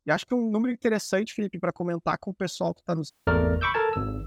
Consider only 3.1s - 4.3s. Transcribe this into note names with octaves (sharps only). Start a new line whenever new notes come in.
G#1 E2 A3 A#4 D5 F6
B5 C#6 D6 E6 G6
A4 A#4 A5 G#6
G#1 E6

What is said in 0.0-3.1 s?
E acho que um número interessante, Felipe, para comentar com o pessoal que está nos